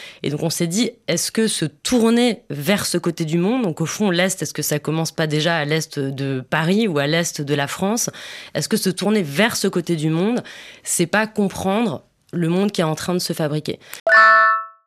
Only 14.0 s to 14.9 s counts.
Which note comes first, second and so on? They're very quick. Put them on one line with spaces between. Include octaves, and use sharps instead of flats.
E5 F#6 A6 C#6 E6